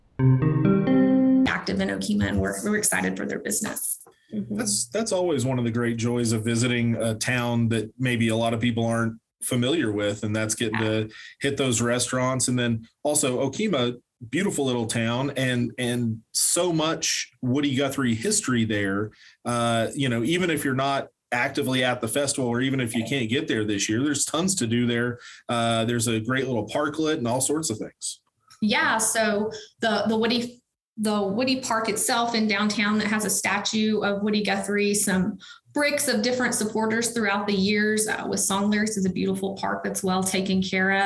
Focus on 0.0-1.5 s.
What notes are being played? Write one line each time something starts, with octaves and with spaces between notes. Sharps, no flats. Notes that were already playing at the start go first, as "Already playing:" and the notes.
C3
D#3
G3
C4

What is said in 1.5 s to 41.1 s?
active in Okemah, and we're we're excited for their business. Mm-hmm. That's that's always one of the great joys of visiting a town that maybe a lot of people aren't familiar with, and that's getting yeah. to hit those restaurants. And then also Okemah, beautiful little town, and and so much Woody Guthrie history there. Uh, you know, even if you're not actively at the festival, or even if you can't get there this year, there's tons to do there. Uh, there's a great little parklet and all sorts of things. Yeah. So the the Woody the Woody Park itself in downtown that has a statue of Woody Guthrie, some bricks of different supporters throughout the years uh, with song lyrics is a beautiful park that's well taken care